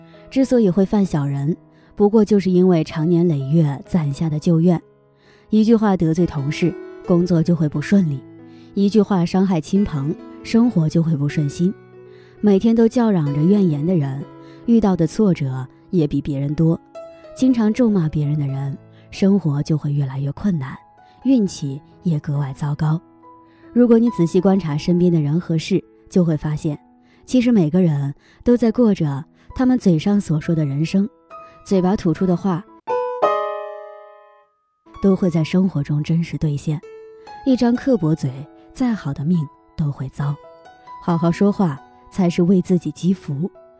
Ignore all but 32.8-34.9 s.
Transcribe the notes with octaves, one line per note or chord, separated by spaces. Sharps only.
B4 A5
G#4 D5 D#5 C6 D#6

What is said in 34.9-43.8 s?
都会在生活中真实兑现。一张刻薄嘴，再好的命都会糟。好好说话才是为自己积福，